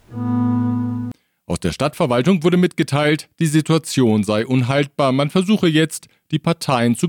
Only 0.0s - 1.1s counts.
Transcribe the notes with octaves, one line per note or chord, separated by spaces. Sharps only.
A2 B3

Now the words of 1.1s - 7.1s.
Aus der Stadtverwaltung wurde mitgeteilt, die Situation sei unhaltbar, man versuche jetzt, die Parteien zu